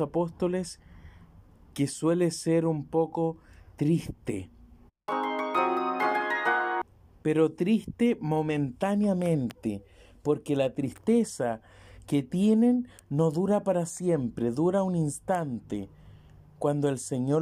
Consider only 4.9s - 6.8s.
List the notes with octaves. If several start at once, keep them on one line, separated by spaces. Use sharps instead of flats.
G#3 C4 D#4 C#6
C6
C#6
F#3 C4 F4 D#6
D#6
G#3 C#4 F4 C6
G#5
A#5
A#3 F4 F#5